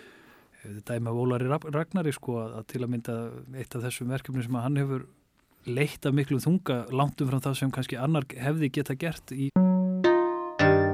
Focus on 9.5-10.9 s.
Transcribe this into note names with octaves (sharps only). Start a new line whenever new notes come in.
F#3
D#4 F4
G2 D#3 A6